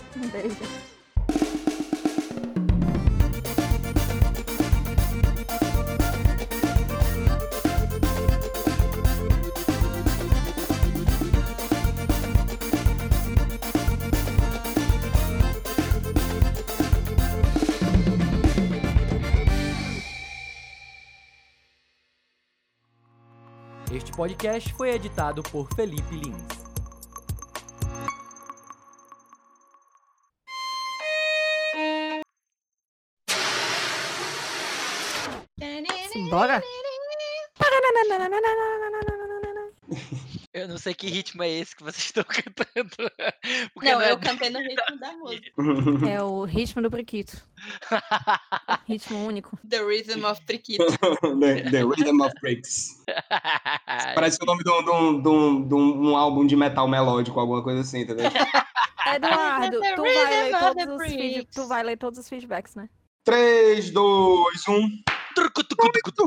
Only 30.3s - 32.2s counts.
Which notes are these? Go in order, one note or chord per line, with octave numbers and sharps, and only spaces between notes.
C6
D#5
D#4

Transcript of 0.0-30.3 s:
Um beijo. Este podcast foi editado por Felipe Lins.